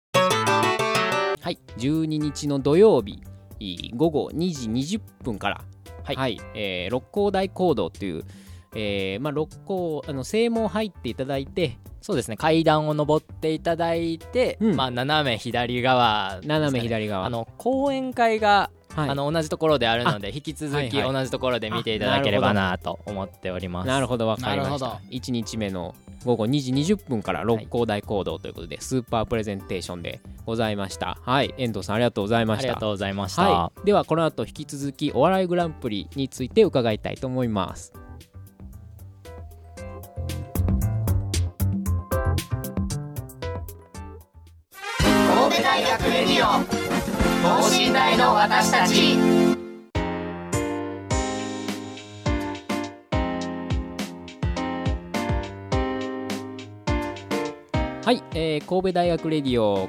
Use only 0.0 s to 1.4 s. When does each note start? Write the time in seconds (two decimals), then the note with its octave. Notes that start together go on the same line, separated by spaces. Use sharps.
0.14 F#3 C#5
0.30 A2 A4
0.47 D4 G4
0.63 A3 F#4
0.79 A3 G4
0.95 F#3
1.12 D4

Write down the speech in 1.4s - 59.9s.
はい。12日の土曜日 午後2時20分から。はい。えー六甲大講堂というえーまあ、六甲あの正門入っていただいてそうですね階段を上っていただいて、うん。まあ斜め左側。ね、斜め左側。あの講演会が、はい。あの同じところであるので引き続き同じところで見ていただければなと思っております。なるほど。わかりましたなるほ1日目の午後2時20分から六甲大講堂ということで、スーパープレゼンテーションでございました。はい。遠藤さんありがとうございました。ありがとうございました、はい、ではこの後引き続きお笑いグランプリについて伺いたいと思いますレディオ。等身大の私たち。はい、えー神戸大学レディオ。